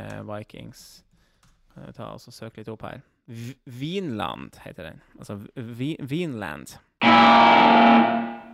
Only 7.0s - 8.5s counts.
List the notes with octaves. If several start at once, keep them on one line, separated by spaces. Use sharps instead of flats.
A#2 E4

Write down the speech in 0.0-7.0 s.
Vikings. Kan jeg ta og søk søke litt opp her. V Vinland heter den. Altså Vi Vinland.